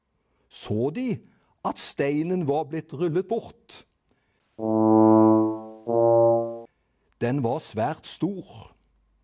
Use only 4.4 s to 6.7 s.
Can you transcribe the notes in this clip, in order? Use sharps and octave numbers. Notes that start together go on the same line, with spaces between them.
A2
A#2